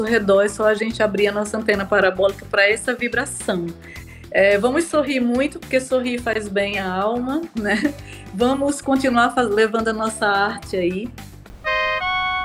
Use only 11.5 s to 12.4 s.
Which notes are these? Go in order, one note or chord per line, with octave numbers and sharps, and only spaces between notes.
C5 D#5
F#5 C#6